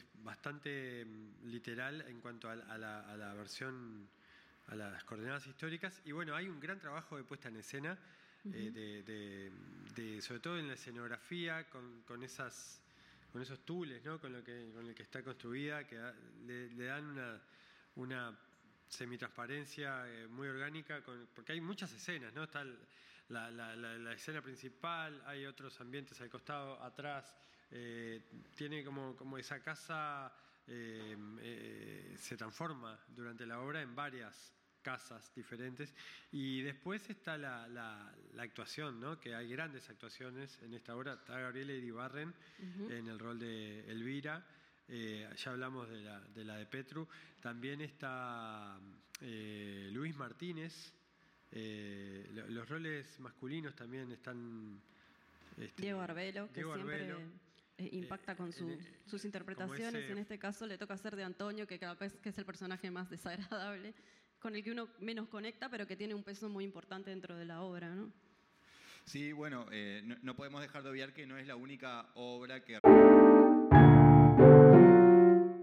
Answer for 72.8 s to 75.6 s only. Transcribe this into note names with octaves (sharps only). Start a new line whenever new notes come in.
A3 B3 D4 D#4 G4 A4
D2 A#2 G#6
B2 D3 C4
F#3 F4 F#4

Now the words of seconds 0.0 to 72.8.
bastante mm, literal en cuanto a, la, a la versión a las coordenadas históricas. Y bueno, hay un gran trabajo de puesta en escena, eh, de, sobre todo en la escenografía, con, esas, con esos tules, ¿no? con, lo que, con el que está construida, que le, dan una, una semitransparencia eh, muy orgánica, porque hay muchas escenas, ¿no? Está la, la, escena principal, hay otros ambientes al costado, atrás, eh, tiene como, como esa casa se transforma durante la obra en varias casas diferentes. Y después está la, la, actuación, ¿no? que hay grandes actuaciones en esta obra. Está Gabriela Iribarren en el rol de Elvira. Eh, ya hablamos de la, de la de Petru. También está eh, Luis Martínez. Eh, los roles masculinos también están. Este, Diego Arbelo, que siempre impacta con sus interpretaciones. en este caso le toca hacer de Antonio, que cada vez que es el personaje más desagradable con el que uno menos conecta, pero que tiene un peso muy importante dentro de la obra, ¿no? Sí, bueno, eh, no, podemos dejar de obviar que no es la única obra que